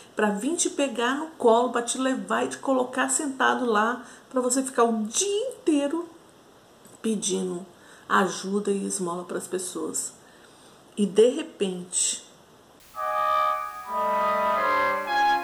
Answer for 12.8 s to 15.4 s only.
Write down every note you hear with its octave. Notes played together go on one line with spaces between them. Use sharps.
D#5 F#5 G#5 D6 D#6
G3 A3 D#5 B5 D#6
G3 D4 C5 C#5 C6
C#4 F4 G#5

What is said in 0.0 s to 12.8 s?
para vir te pegar no colo, para te levar e te colocar sentado lá, para você ficar o dia inteiro pedindo ajuda e esmola para as pessoas. E de repente,